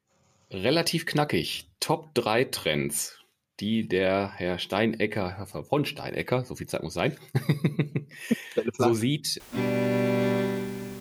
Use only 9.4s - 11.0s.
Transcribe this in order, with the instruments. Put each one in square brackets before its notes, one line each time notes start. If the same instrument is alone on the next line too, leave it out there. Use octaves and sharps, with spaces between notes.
[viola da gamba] B2 G3 D4